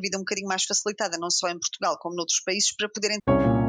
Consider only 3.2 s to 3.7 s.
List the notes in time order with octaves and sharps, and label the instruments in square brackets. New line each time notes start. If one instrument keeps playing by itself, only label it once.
[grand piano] C2 [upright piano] C#4 C#5
[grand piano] A#2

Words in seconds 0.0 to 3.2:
vida um bocadinho mais facilitada, não só em Portugal como noutros países, para poderem